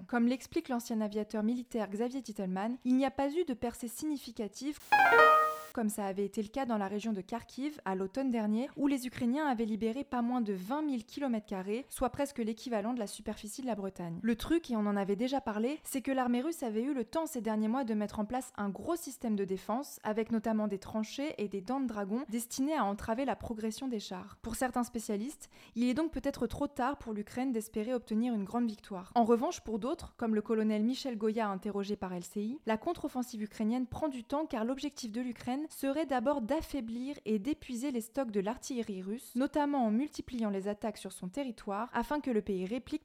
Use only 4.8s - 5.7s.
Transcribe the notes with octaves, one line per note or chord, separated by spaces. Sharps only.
G#5
G5
F5
A#4
D#5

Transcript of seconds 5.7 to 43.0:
comme ça avait été le cas dans la région de Kharkiv à l'automne dernier, où les Ukrainiens avaient libéré pas moins de 20 000 km, soit presque l'équivalent de la superficie de la Bretagne. Le truc, et on en avait déjà parlé, c'est que l'armée russe avait eu le temps ces derniers mois de mettre en place un gros système de défense, avec notamment des tranchées et des dents de dragon destinés à entraver la progression des chars. Pour certains spécialistes, il est donc peut-être trop tard pour l'Ukraine d'espérer obtenir une grande victoire. En revanche, pour d'autres, comme le colonel Michel Goya interrogé par LCI, la contre-offensive ukrainienne prend du temps car l'objectif de l'Ukraine serait d'abord d'affaiblir et d'épuiser les stocks de l'artillerie russe, notamment en multipliant les attaques sur son territoire afin que le pays réplique